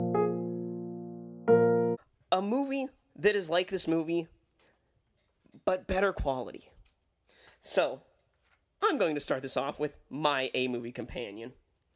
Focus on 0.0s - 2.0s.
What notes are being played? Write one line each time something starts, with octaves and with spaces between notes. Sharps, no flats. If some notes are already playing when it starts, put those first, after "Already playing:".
Already playing: A#2 F3
G#4
A#2 F3 A#4